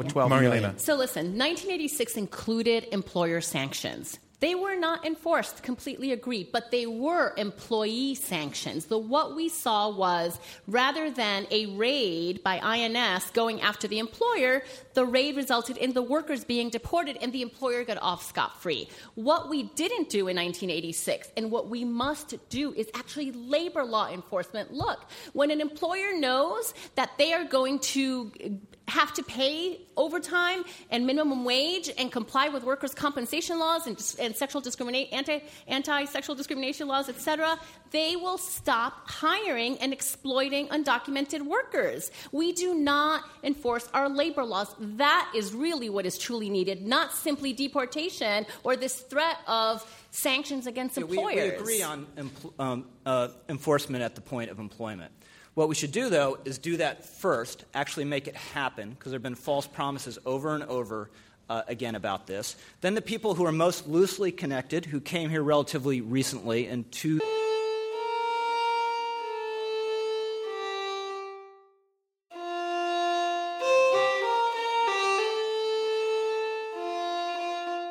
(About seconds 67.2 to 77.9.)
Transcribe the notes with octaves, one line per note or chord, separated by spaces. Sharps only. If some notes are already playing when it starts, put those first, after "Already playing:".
Already playing: A4
A#4
A4
G4
F4
C5
G4
A#4
A#4
G4
A4
F4
F4